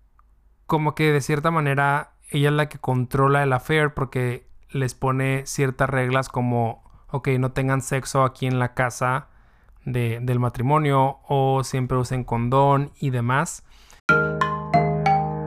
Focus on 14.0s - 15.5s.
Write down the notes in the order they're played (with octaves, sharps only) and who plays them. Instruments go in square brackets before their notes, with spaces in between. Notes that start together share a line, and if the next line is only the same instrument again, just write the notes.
[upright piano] D#2 D#3 G#3 [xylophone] F6
[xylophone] C6
[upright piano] D#2 D#3 G#3 [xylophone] F5
[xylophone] G5